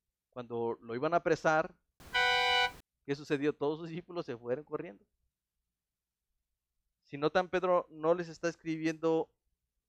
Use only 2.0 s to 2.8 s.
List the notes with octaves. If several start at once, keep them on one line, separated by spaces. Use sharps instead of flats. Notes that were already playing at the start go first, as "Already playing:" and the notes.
B4 F#5 G5 B5